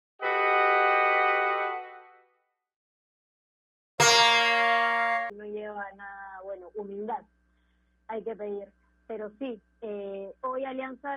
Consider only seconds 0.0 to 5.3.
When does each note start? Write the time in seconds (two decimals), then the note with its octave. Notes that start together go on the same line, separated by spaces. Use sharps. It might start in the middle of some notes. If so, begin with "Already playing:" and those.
0.22 F#4 G4 A4 B4 D#5 F#5
4.00 A#3 C#5 F5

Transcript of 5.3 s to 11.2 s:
no lleva a nada, bueno, humildad hay que pedir. Pero sí, eh, hoy Alianza